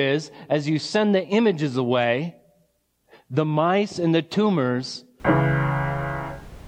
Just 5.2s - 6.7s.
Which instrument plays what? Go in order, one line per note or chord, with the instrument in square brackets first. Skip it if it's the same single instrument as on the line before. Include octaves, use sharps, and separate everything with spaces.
[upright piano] C#2 C#3 E3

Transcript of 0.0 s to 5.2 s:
is, as you send the images away, the mice and the tumors